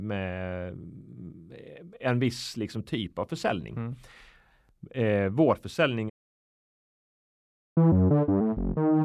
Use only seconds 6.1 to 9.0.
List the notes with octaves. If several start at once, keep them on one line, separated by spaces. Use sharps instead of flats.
E3
F#2
D3
G2
A2
F#1
D#3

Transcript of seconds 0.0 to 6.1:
med en viss liksom, typ av försäljning. Mm. Eh, vår försäljning